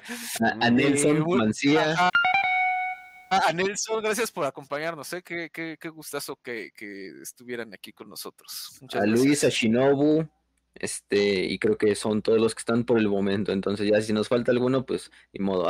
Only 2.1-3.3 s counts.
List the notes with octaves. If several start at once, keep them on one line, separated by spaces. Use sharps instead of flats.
F6
F#5
G5
F#5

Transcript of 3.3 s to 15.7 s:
A, Nelson, gracias por acompañarnos, ¿eh? qué, qué, qué gustazo que, que, estuvieran aquí con nosotros. a Luis, a Shinobu, este, y creo que son todos los que están por el momento. Entonces, ya si nos falta alguno, pues, ni modo.